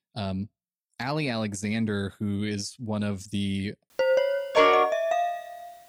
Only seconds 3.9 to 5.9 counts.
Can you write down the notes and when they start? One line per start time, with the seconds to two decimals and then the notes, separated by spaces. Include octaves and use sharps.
3.99 C5
4.17 C#5
4.55 D4 F#4 A#4 C#5 D#5
4.73 D#5
4.92 E5
5.11 F5